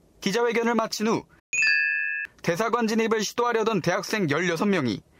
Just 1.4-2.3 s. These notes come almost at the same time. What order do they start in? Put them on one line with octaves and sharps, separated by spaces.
D#7 E7 A6 G#6